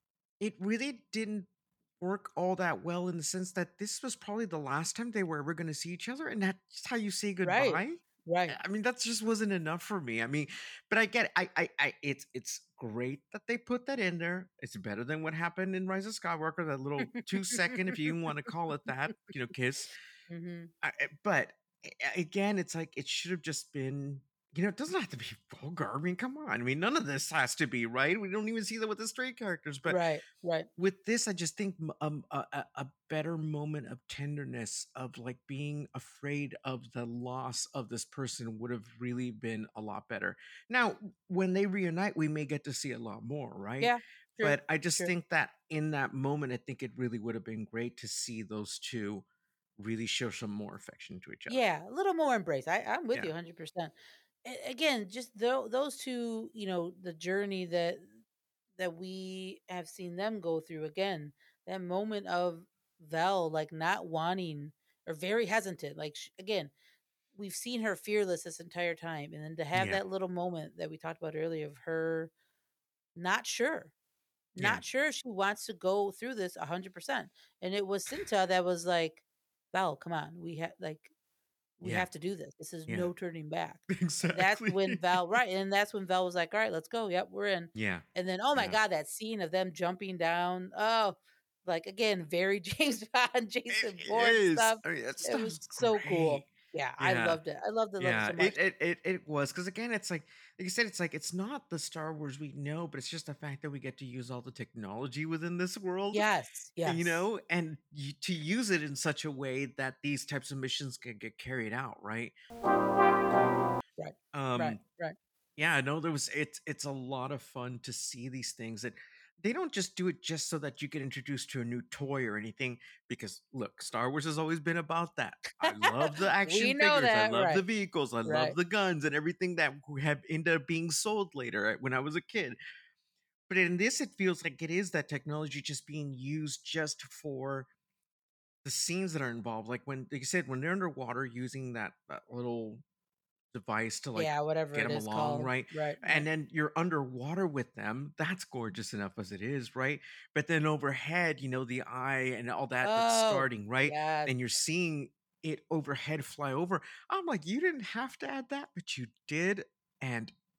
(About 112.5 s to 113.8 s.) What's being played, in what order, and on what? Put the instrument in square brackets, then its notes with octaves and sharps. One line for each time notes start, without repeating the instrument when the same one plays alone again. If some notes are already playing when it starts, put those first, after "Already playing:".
Already playing: [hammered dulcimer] A#3
[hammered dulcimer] A#2 G3 C4 D#4 [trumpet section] F4 G4
[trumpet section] F4 G4
[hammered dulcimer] B2 F#3 B3 [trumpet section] F4 G4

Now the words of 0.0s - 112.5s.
it really didn't work all that well in the sense that this was probably the last time they were ever going to see each other, and that's how you say goodbye. Right. Right. I mean, that just wasn't enough for me. I mean, but I get, it. I, I, I, it's, it's great that they put that in there. It's better than what happened in Rise of Skywalker, that little two second, if you want to call it that, you know, kiss. hmm I, I- but again, it's like it should have just been. You know, it doesn't have to be vulgar. I mean, come on. I mean, none of this has to be right. We don't even see that with the straight characters. But right. Right. with this, I just think um, a, a, better moment of tenderness, of like being afraid of the loss of this person, would have really been a lot better. Now, when they reunite, we may get to see a lot more, right? Yeah. True. But I just true. think that in that moment, I think it really would have been great to see those two really show some more affection to each other. Yeah, a little more embrace. I, I'm with Yeah. you 100. percent Again, just tho- those two, you know, the journey that that we have seen them go through. Again, that moment of Vel like not wanting or very hesitant. Like sh- again, we've seen her fearless this entire time, and then to have Yeah. that little moment that we talked about earlier of her not sure, Yeah. not sure if she wants to go through this 100. percent And it was Cinta that was like, "Val, come on, we have like." We Yeah. have to do this. This is Yeah. no turning back. Exactly. That's when Val right, and that's when Val was like, "All right, let's go. Yep, we're in." yeah. And then, oh my Yeah. god, that scene of them jumping down. Oh, like again, very James Bond, Jason Bourne stuff. I mean, It was is so cool. Great. Yeah, I loved it. I loved it, yeah so much. it, it it it was because again it's like like you said it's like it's not the star wars we know but it's just the fact that we get to use all the technology within this world yes, yes. you know and you, to use it in such a way that these types of missions can get carried out right